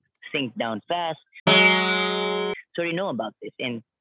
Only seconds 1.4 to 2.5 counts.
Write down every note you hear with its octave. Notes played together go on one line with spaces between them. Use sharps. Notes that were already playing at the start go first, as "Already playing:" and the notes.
F#3 G#3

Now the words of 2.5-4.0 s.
So we know about this, and